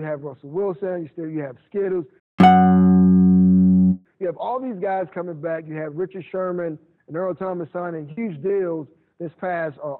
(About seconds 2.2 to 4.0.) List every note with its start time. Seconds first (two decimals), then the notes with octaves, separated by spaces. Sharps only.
2.40 F#2 F#5